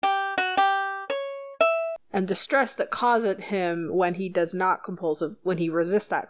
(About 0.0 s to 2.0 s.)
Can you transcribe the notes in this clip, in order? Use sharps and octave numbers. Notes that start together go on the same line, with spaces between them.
G4
F#4
G4
C#5
E5